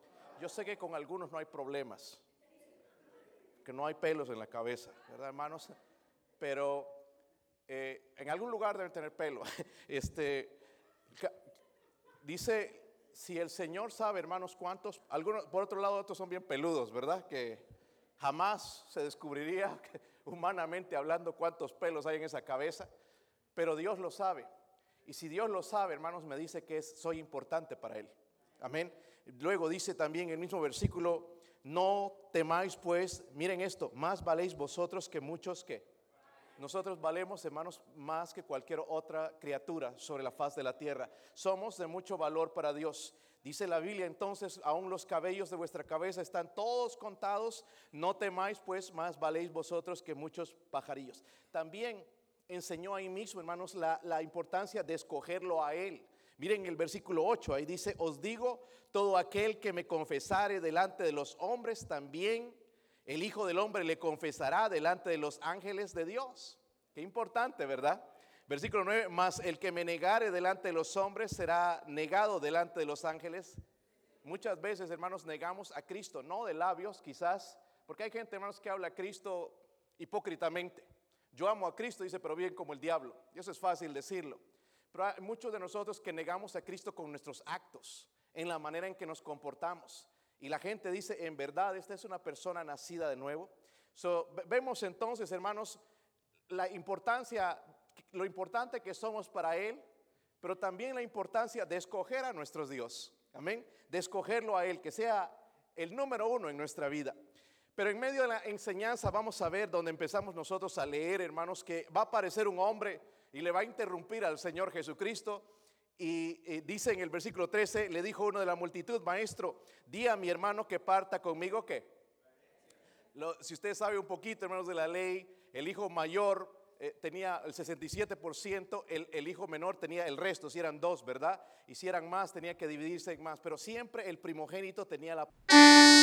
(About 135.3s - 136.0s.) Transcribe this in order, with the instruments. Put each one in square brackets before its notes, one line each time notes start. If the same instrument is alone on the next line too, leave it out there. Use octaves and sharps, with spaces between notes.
[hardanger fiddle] D4 [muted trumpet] F#4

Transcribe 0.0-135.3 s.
Yo sé que con algunos no hay problemas, que no hay pelos en la cabeza, ¿verdad, hermanos? Pero eh, en algún lugar deben tener pelo. Este, dice, si el Señor sabe, hermanos, cuántos, por otro lado, otros son bien peludos, ¿verdad? Que jamás se descubriría humanamente hablando cuántos pelos hay en esa cabeza, pero Dios lo sabe. Y si Dios lo sabe, hermanos, me dice que soy importante para Él. Amén. Luego dice también el mismo versículo, no temáis pues, miren esto, más valéis vosotros que muchos que nosotros valemos, hermanos, más que cualquier otra criatura sobre la faz de la tierra. Somos de mucho valor para Dios. Dice la Biblia, entonces, aún los cabellos de vuestra cabeza están todos contados. No temáis, pues, más valéis vosotros que muchos pajarillos. También enseñó ahí mismo, hermanos, la, la importancia de escogerlo a Él. Miren el versículo 8, ahí dice, os digo, todo aquel que me confesare delante de los hombres, también el Hijo del Hombre le confesará delante de los ángeles de Dios. Qué importante, ¿verdad? Versículo 9, más el que me negare delante de los hombres será negado delante de los ángeles. Muchas veces, hermanos, negamos a Cristo, no de labios quizás, porque hay gente, hermanos, que habla a Cristo hipócritamente. Yo amo a Cristo, dice, pero bien como el diablo. Y eso es fácil decirlo. Pero hay muchos de nosotros que negamos a Cristo con nuestros actos, en la manera en que nos comportamos. Y la gente dice, en verdad, esta es una persona nacida de nuevo. vemos entonces, hermanos, la importancia, lo importante que somos para Él, pero también la importancia de escoger a nuestro Dios. Amén. De escogerlo a Él, que sea el número uno en nuestra vida. Pero en medio de la enseñanza vamos a ver donde empezamos nosotros a leer, hermanos, que va a aparecer un hombre y le va a interrumpir al Señor Jesucristo y, dice en el versículo 13, le dijo uno de la multitud, maestro, di a mi hermano que parta conmigo que si usted sabe un poquito, hermanos, de la ley, el hijo mayor eh, tenía el 67%, el, el, hijo menor tenía el resto, si eran dos, ¿verdad? Y si eran más, tenía que dividirse en más, pero siempre el primogénito tenía la